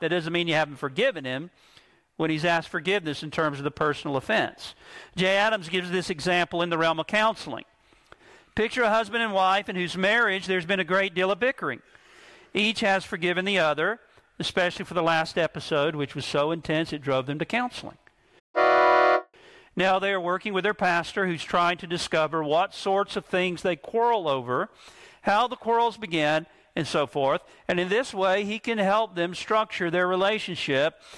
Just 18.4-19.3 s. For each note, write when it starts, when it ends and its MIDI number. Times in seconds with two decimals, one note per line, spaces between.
18.56 19.15 64
18.56 19.15 66
18.56 19.15 71
18.56 19.15 74
18.56 19.15 75
18.56 19.15 77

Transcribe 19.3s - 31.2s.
Now they are working with their pastor who's trying to discover what sorts of things they quarrel over, how the quarrels began, and so forth. And in this way, he can help them structure their relationship